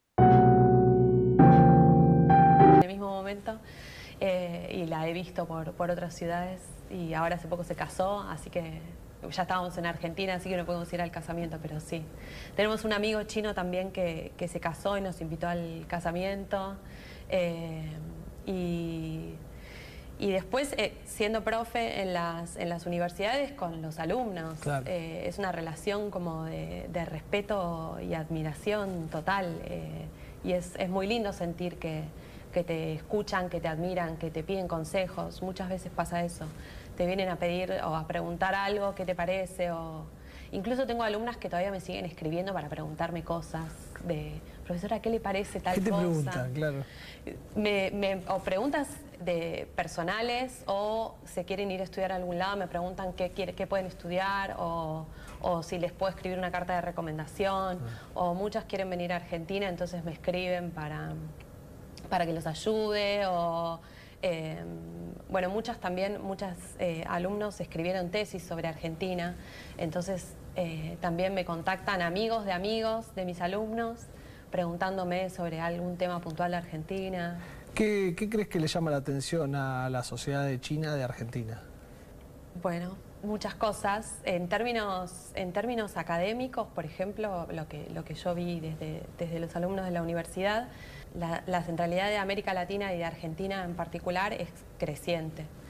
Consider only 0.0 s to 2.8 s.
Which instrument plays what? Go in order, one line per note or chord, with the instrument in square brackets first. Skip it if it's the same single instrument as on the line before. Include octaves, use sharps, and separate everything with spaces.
[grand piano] C2 B2 F#3 A3 F#5
E2 C#3 F3 A#3 G5
G5
C3 D#3 F#3 G5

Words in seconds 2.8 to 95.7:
el mismo momento eh, y la he visto por, por otras ciudades y ahora hace poco se casó, así que ya estábamos en Argentina, así que no podemos ir al casamiento, pero sí. Tenemos un amigo chino también que, que se casó y nos invitó al casamiento. Eh, y y después, eh, siendo profe en las, en las universidades con los alumnos, eh, es una relación como de, respeto y admiración total. Eh, y es, muy lindo sentir que, que, te escuchan, que te admiran, que te piden consejos. Muchas veces pasa eso. Te vienen a pedir o a preguntar algo, ¿qué te parece? O, Incluso tengo alumnas que todavía me siguen escribiendo para preguntarme cosas de, profesora, ¿qué le parece tal cosa? ¿Qué te preguntan? Claro. Me, o preguntas de personales o se quieren ir a estudiar a algún lado, me preguntan qué, quiere, qué pueden estudiar o, si les puedo escribir una carta de recomendación ah. o muchas quieren venir a Argentina, entonces me escriben para, para que los ayude o Em, bueno, muchas también, muchas eh, alumnos escribieron tesis sobre Argentina, entonces eh, también me contactan amigos de amigos de mis alumnos preguntándome sobre algún tema puntual de Argentina. ¿Qué, crees que le llama la atención a la sociedad de China de Argentina? Bueno, muchas cosas. En términos, en términos académicos, por ejemplo, lo que, lo que yo vi desde, desde los alumnos de la universidad, la, centralidad de América Latina y de Argentina en particular es creciente.